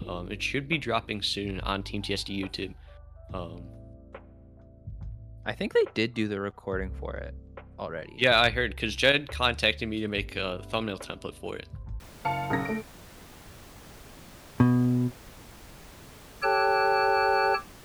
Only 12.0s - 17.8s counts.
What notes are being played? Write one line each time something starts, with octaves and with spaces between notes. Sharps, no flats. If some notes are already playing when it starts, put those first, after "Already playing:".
F#1 F5 A5 C#7
B1 C#3 A#4 A#6
A3 D7
B2
G4 A4 C#5 G5 A5 F#6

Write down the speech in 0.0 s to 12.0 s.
Um, it should be dropping soon on Team TSD YouTube. Um, I think they did do the recording for it already. yeah, I heard because Jed contacted me to make a thumbnail template for it.